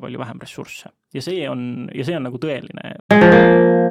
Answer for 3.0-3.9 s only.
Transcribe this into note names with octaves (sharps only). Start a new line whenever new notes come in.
G#3
F3
A#3